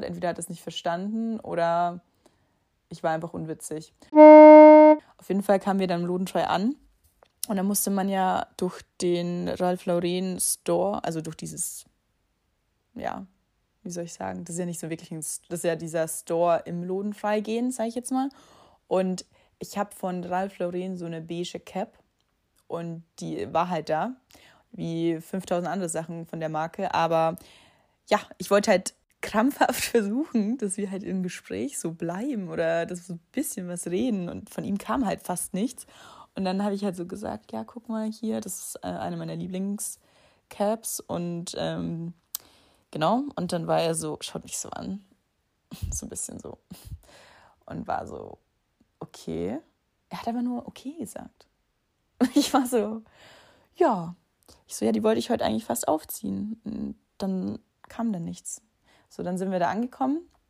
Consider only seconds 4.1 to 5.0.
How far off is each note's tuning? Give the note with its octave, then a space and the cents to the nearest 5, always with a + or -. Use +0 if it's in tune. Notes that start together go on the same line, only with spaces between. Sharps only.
D#4 -30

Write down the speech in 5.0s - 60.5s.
Auf jeden Fall kamen wir dann im Lodentreu an und dann musste man ja durch den Ralph Lauren Store, also durch dieses, ja, wie soll ich sagen, das ist ja nicht so wirklich ein, das ist ja dieser Store im Lodenfrei gehen, sage ich jetzt mal. Und ich habe von Ralph Lauren so eine beige Cap und die war halt da, wie 5000 andere Sachen von der Marke. Aber ja, ich wollte halt krampfhaft versuchen, dass wir halt im Gespräch so bleiben oder dass wir so ein bisschen was reden und von ihm kam halt fast nichts. Und dann habe ich halt so gesagt, ja, guck mal hier, das ist äh, eine meiner Lieblingscaps und ähm, genau. Und dann war er so, schaut mich so an, so ein bisschen so und war so, okay. Er hat aber nur okay gesagt. Ich war so, ja. Ich so, ja, die wollte ich heute eigentlich fast aufziehen. Und dann kam da nichts. So, dann sind wir da angekommen.